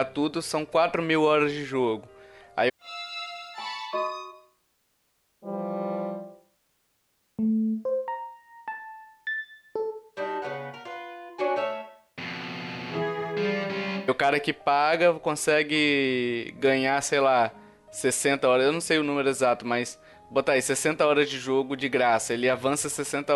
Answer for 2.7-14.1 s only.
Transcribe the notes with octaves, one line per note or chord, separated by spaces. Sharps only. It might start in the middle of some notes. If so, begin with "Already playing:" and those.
F5 E6
G#5 A5 B5 C#6
F#4 D#5 C#6 D#6
E3 F3 G3
A3
C5
A#5
A5
A6
A4
G3 D4 D#4 F#4
C#3 G3 B3 F#5
A#4
F4 B4
C#4 D4 F#4 G#5
A3 C#5 E5 F5
F2 B2
E3 G#4
F3 G3
C#4 F4